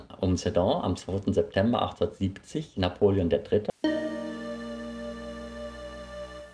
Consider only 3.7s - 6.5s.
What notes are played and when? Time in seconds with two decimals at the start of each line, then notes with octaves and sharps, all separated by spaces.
3.84 B1 A#3 D#4 D5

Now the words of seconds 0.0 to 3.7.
um Sedan am 2. September 1870 Napoleon III.